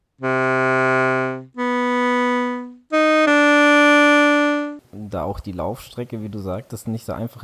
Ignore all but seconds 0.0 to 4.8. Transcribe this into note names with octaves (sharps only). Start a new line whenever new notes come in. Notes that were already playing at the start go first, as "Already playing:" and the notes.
C3
B3
D#4
D4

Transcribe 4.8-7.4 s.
da auch die Laufstrecke, wie du sagtest, nicht so einfach